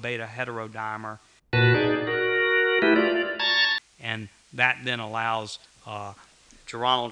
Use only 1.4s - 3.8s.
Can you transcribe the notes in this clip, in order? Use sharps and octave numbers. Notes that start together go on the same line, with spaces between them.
A#2 F#4 B4 A5
D#4 G#4 D5
F#4 A#4
A3 E4 G4 B4
F4 D5
A5 A#5 C#6 G#6 A6